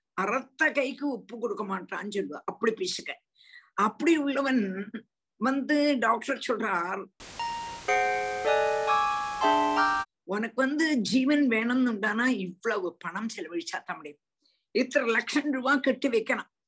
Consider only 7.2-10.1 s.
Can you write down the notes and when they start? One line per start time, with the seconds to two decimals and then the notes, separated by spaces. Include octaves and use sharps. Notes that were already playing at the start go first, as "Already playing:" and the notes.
7.39 A#5
7.88 G#4 C5 F#5 C7 D7
8.45 A4 D5 D#5 G#5 F#6
8.87 G#5 C#6 D6 E6 G#6
9.41 D4 G#4 E5 G5 A5 C6
9.76 G5 A#5 D6 E6 F6 G6